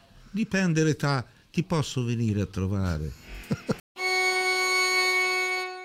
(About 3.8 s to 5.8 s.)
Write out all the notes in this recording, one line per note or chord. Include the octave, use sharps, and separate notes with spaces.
F#4 C#7